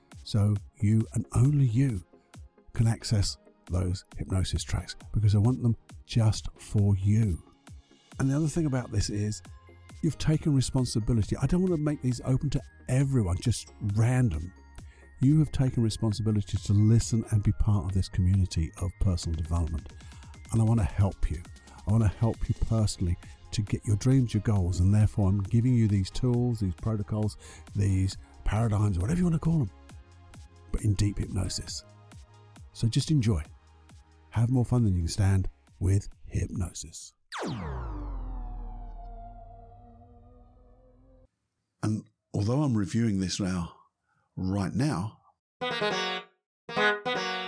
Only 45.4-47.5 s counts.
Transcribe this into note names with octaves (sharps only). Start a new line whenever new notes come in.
B3
A#3
G#3
F#3 A#3
A#3
G#3 B3
B3
F#3 A#3